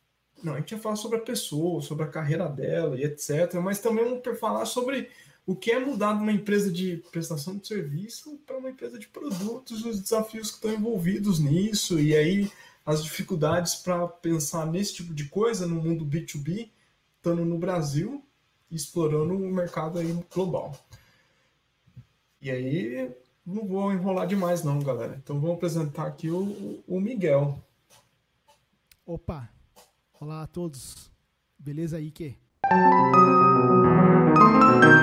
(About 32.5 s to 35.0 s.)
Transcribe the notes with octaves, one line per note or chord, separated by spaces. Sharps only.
G5
F#3 A5
C4
B5
C3
F#3 D#6
C4
C3
B2
F#3
E2
F#3
B3
D#3
D#6
A3 C6
C4
E6
B2
D#3 G6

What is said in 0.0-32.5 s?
Não, a gente vai falar sobre a pessoa, sobre a carreira dela e etc. Mas também vamos falar sobre o que é mudar de uma empresa de prestação de serviço para uma empresa de produtos, os desafios que estão envolvidos nisso, e aí as dificuldades para pensar nesse tipo de coisa no mundo B2B, estando no Brasil e explorando o mercado aí global. E aí, não vou enrolar demais não, galera. Então vamos apresentar aqui o, o Miguel. Opa! Olá a todos. Beleza aí, que?